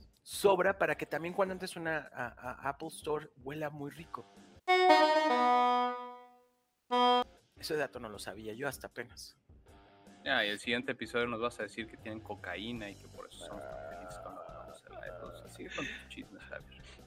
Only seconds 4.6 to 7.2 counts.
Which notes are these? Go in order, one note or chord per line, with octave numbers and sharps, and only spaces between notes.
F#4
D#4
D#4
D#4
B3
B3